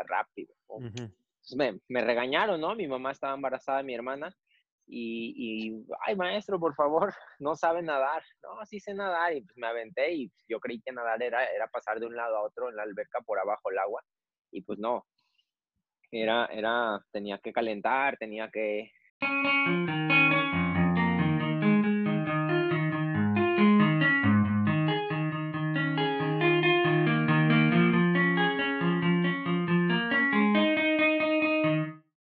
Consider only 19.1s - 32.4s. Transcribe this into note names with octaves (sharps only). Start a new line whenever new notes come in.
C#4
C#4
F3
D#3
C#4
C#4
F2
F2
A#3
D#3
D#3
G#3
G#3
D#3
D#3
F4
D#3
D#3
G#2
F4
G#3
D#3
C#4
G#2
G#2
D#3
G#4
D#3
D#3
D#3
C#4
G#4
D#3
F4
F4
D#3
A#3
D#3
A#3
F3
F3
C#4
G#4
C#4
F3
F3
C#4
F3
F3
A#3
C#4
G#3
D#4
D#4
D#4
D#4
D#4
D#3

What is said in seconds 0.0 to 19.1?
rápido. ¿no? Me, me regañaron, ¿no? Mi mamá estaba embarazada mi hermana y, y, ay, maestro, por favor, no sabe nadar. No, sí sé nadar y pues me aventé y yo creí que nadar era, era pasar de un lado a otro en la alberca por abajo el agua y pues no. Era, era, tenía que calentar, tenía que